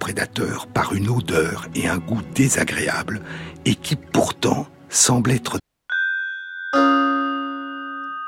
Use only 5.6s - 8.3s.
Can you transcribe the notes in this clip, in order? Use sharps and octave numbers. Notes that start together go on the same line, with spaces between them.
F#6 G6
C#4 F4 A#4 D#6